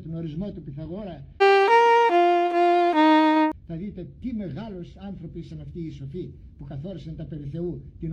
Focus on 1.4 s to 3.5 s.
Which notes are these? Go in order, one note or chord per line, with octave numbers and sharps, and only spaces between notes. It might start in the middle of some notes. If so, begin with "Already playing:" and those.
Already playing: G4
A#4
F4
F4
D#4